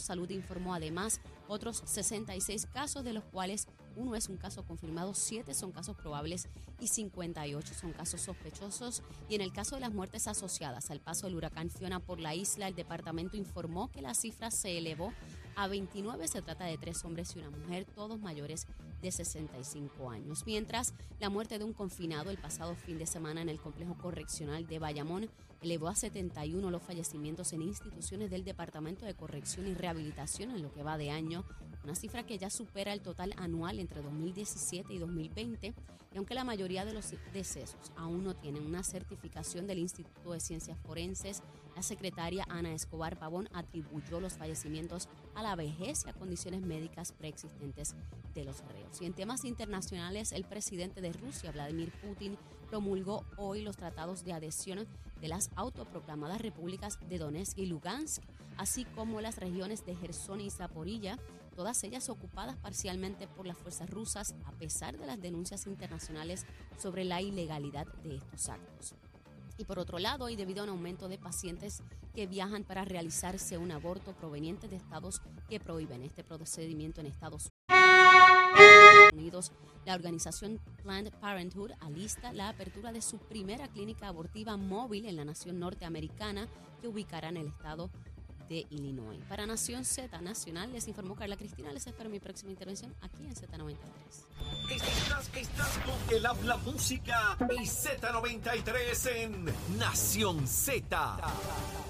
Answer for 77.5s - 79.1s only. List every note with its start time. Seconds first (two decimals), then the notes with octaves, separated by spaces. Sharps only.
77.71 F#4
78.55 G#4 D#5